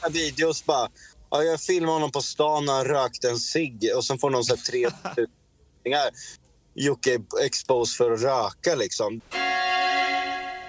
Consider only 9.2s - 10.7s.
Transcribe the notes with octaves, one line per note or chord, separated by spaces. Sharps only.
C#4 F#4 F5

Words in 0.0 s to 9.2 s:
Videos bara, ah, jag filmade honom på stan när han rökte en cigg och sen får någon så här tre Jocke expose för att röka liksom.